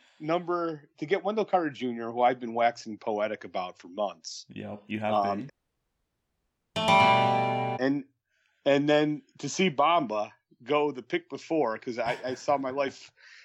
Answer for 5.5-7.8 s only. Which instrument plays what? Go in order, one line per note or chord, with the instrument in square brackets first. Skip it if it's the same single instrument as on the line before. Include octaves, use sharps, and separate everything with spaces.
[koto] A3
G3
B2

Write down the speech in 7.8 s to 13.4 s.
And and then to see Bamba go the pick before because I, I, saw my life